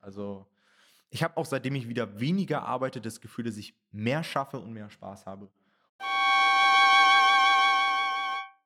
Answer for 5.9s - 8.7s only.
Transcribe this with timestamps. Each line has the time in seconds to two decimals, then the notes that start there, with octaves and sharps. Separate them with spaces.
6.06 G5 C#6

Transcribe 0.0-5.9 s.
Also ich habe auch seitdem ich wieder weniger arbeite, das Gefühl, dass ich mehr schaffe und mehr Spaß habe.